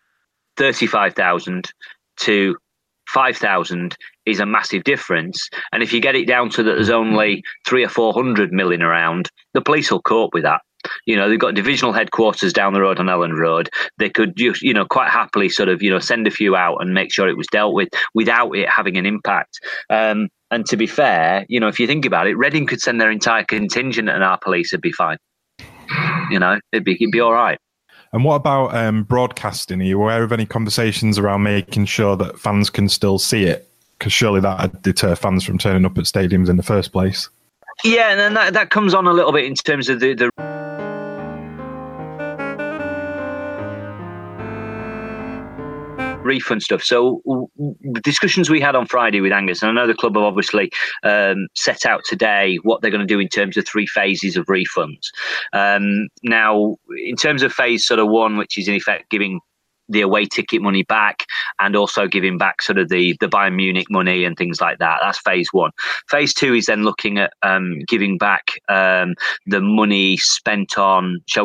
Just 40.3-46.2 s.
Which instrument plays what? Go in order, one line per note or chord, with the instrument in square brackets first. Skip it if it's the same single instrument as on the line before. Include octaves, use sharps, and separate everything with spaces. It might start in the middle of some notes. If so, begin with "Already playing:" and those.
[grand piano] D#3 [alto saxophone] D4
[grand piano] G#3
D#2
C4
D#3
[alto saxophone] D4
[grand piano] G#3 [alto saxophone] C#4
[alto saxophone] D4
D#4
[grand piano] F#2 [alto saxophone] D4
[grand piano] C4
G#2
F3
[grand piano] G#1 [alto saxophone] A3
[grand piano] G#1
F2
D3
[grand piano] F1 [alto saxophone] C4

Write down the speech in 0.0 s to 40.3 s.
35,000 to 5,000 is a massive difference. And if you get it down to that there's only three or 400 million around, the police will cope with that. You know, they've got divisional headquarters down the road on Elland Road. They could just, you know, quite happily sort of, you know, send a few out and make sure it was dealt with without it having an impact. Um, and to be fair, you know, if you think about it, Reading could send their entire contingent and our police would be fine you know, it'd be it'd be all right. And what about um, broadcasting? Are you aware of any conversations around making sure that fans can still see it? Because surely that would deter fans from turning up at stadiums in the first place. Yeah, and then that, that comes on a little bit in terms of the, the